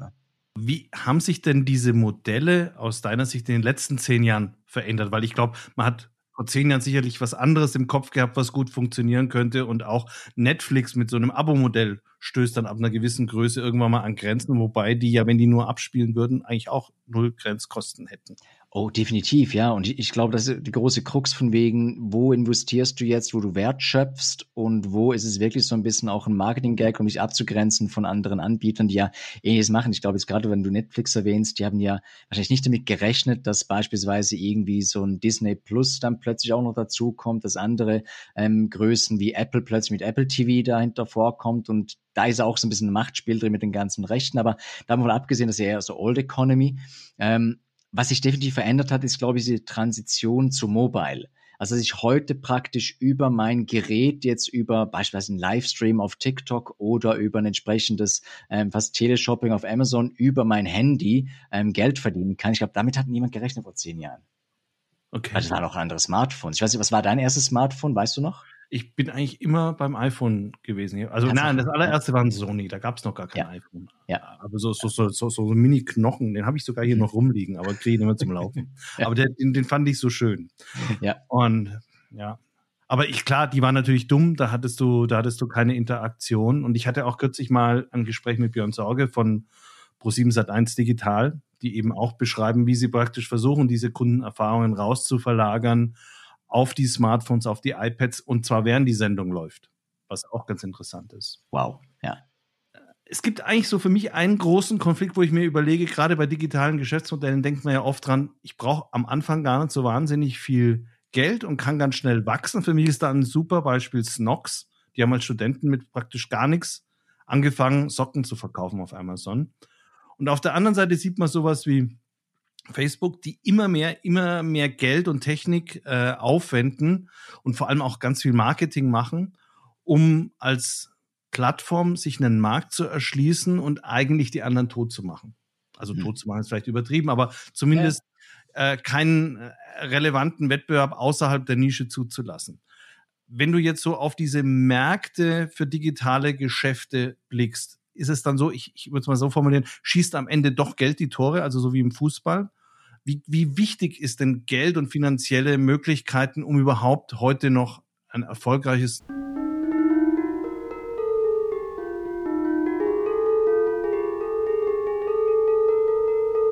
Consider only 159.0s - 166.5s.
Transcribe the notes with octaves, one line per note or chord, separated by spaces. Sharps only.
C#4
D#4
E4
D#4
E4
F4
F#4
A#4
A#4
A4
G#4
G4
F4
F4
D#4
F4
F#4
G#4
G4
A4
A4
F4
F4
G#4
G4
A4
G#4
G#4
G4
G#4
G#4
A4
A4
A4
A#4
A4
A#4
A4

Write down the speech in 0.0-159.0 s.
Ne? Wie haben sich denn diese Modelle aus deiner Sicht in den letzten zehn Jahren verändert? Weil ich glaube, man hat vor zehn Jahren sicherlich was anderes im Kopf gehabt, was gut funktionieren könnte. Und auch Netflix mit so einem Abo-Modell stößt dann ab einer gewissen Größe irgendwann mal an Grenzen, wobei die ja, wenn die nur abspielen würden, eigentlich auch null Grenzkosten hätten. Oh, definitiv, ja. Und ich, ich glaube, das ist die große Krux von wegen, wo investierst du jetzt, wo du Wert schöpfst und wo ist es wirklich so ein bisschen auch ein Marketing-Gag, um dich abzugrenzen von anderen Anbietern, die ja ähnliches machen. Ich glaube jetzt gerade, wenn du Netflix erwähnst, die haben ja wahrscheinlich nicht damit gerechnet, dass beispielsweise irgendwie so ein Disney Plus dann plötzlich auch noch dazu kommt, dass andere ähm, Größen wie Apple plötzlich mit Apple TV dahinter vorkommt und da ist auch so ein bisschen ein Machtspiel drin mit den ganzen Rechten, aber da mal abgesehen, das ist eher so Old Economy. Ähm, was sich definitiv verändert hat, ist, glaube ich, die Transition zu Mobile. Also dass ich heute praktisch über mein Gerät jetzt über beispielsweise einen Livestream auf TikTok oder über ein entsprechendes ähm, fast Teleshopping auf Amazon über mein Handy ähm, Geld verdienen kann. Ich glaube, damit hat niemand gerechnet vor zehn Jahren. Okay. Weil das waren auch andere Smartphones. Ich weiß nicht, was war dein erstes Smartphone, weißt du noch? Ich bin eigentlich immer beim iPhone gewesen. Also Kannst nein, das allererste war ein Sony, da gab es noch gar kein ja. iPhone. Ja. Aber so, so, so, so, so Mini-Knochen, den habe ich sogar hier noch rumliegen, aber kriege ihn immer zum Laufen. ja. Aber der, den, den fand ich so schön. Ja. Und ja. Aber ich, klar, die waren natürlich dumm, da hattest du, da hattest du keine Interaktion. Und ich hatte auch kürzlich mal ein Gespräch mit Björn Sorge von Pro7 Sat1 Digital, die eben auch beschreiben, wie sie praktisch versuchen, diese Kundenerfahrungen rauszuverlagern auf die Smartphones, auf die iPads und zwar während die Sendung läuft, was auch ganz interessant ist. Wow, ja. Es gibt eigentlich so für mich einen großen Konflikt, wo ich mir überlege, gerade bei digitalen Geschäftsmodellen denkt man ja oft dran, ich brauche am Anfang gar nicht so wahnsinnig viel Geld und kann ganz schnell wachsen. Für mich ist da ein super Beispiel Snox. Die haben als Studenten mit praktisch gar nichts angefangen, Socken zu verkaufen auf Amazon. Und auf der anderen Seite sieht man sowas wie Facebook, die immer mehr, immer mehr Geld und Technik äh, aufwenden und vor allem auch ganz viel Marketing machen, um als Plattform sich einen Markt zu erschließen und eigentlich die anderen tot zu machen. Also mhm. tot zu machen ist vielleicht übertrieben, aber zumindest ja. äh, keinen äh, relevanten Wettbewerb außerhalb der Nische zuzulassen. Wenn du jetzt so auf diese Märkte für digitale Geschäfte blickst, ist es dann so, ich, ich würde es mal so formulieren, schießt am Ende doch Geld die Tore, also so wie im Fußball? Wie, wie wichtig ist denn Geld und finanzielle Möglichkeiten, um überhaupt heute noch ein erfolgreiches